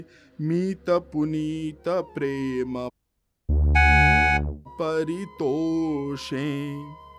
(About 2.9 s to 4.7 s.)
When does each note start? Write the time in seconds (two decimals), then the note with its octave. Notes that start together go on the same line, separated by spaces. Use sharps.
3.49 D2
3.75 F#5 G#5